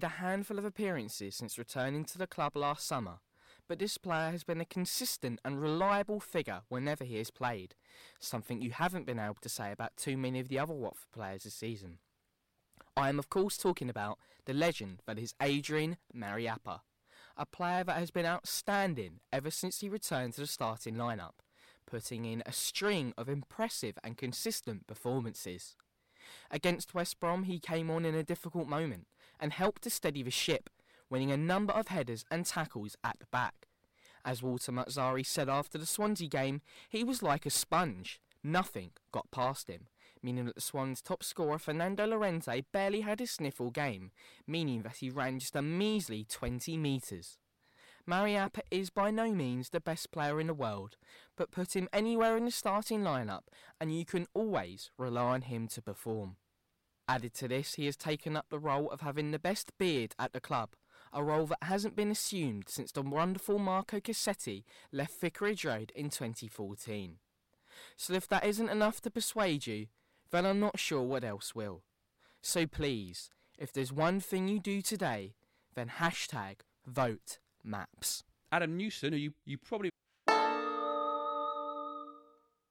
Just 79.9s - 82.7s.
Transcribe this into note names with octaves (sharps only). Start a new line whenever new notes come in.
A#3 D4 A4 D#6